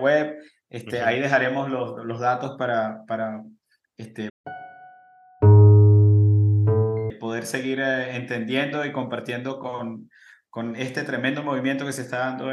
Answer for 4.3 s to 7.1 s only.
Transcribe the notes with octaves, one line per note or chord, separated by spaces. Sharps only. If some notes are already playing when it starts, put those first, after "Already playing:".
F#5
G#2
A2
C7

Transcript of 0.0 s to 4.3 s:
web. Este, Ahí dejaremos los, los datos para, para este,